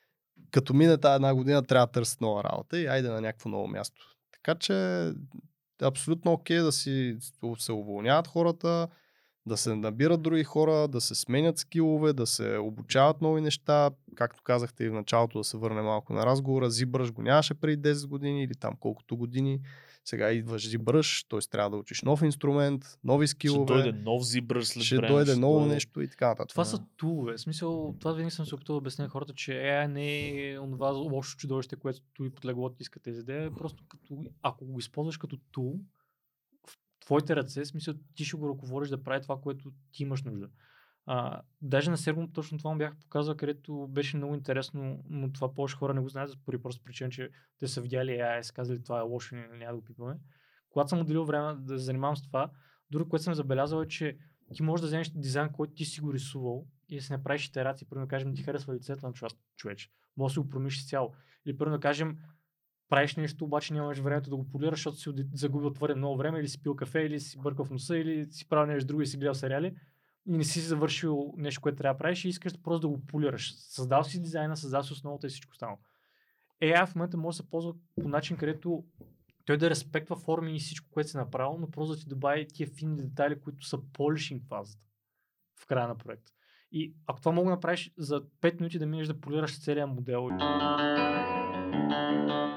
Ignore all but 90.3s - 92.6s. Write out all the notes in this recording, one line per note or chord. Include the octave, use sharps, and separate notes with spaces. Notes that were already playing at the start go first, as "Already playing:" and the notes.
Already playing: F#2
D3
D3
D3
F#2 B3
F#2
F#2
F#2
D2
D3
D2
D3